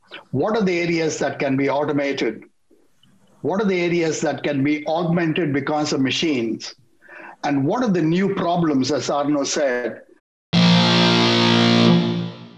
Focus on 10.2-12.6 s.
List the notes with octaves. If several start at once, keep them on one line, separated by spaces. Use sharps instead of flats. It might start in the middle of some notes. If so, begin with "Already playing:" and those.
A#2 F3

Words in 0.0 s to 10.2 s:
What are the areas that can be automated? What are the areas that can be augmented because of machines? And what are the new problems, as Arno said,